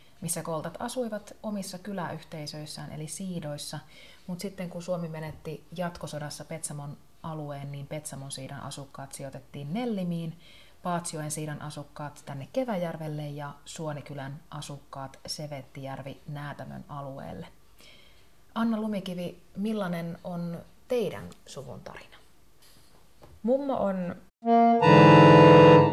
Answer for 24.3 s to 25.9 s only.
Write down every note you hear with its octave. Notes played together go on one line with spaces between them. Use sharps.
A#3
G#2 D3 E3 B4 A5 A#5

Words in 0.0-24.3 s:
missä koltat asuivat omissa kyläyhteisöissään eli siidoissa. Mutta sitten kun Suomi menetti jatkosodassa Petsamon alueen, niin Petsamon siidan asukkaat sijoitettiin Nellimiin, Paatsioen siidan asukkaat tänne Keväjärvelle ja Suonikylän asukkaat Sevettijärvi Näätämön alueelle. Anna Lumikivi, millainen on teidän suvun tarina? Mummo on